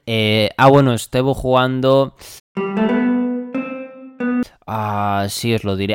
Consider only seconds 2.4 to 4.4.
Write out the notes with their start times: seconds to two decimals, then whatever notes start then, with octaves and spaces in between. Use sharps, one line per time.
2.57 G3
2.77 A3
2.89 B3
3.55 C4
4.20 B3